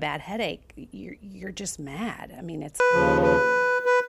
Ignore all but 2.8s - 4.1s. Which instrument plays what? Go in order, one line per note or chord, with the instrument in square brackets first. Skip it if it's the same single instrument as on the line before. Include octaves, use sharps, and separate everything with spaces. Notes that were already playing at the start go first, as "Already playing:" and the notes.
Already playing: [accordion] B4
D#2 C#3 F3
B4
B4